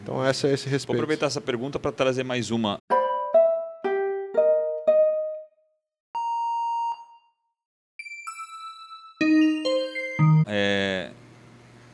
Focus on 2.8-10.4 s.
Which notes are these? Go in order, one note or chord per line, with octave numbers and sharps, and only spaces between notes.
C5 D5 B5
E5
G4
A#4 D#5
D#5
A#5
D7
E6
D#4
F7
C5
C7
D#3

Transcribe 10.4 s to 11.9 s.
É...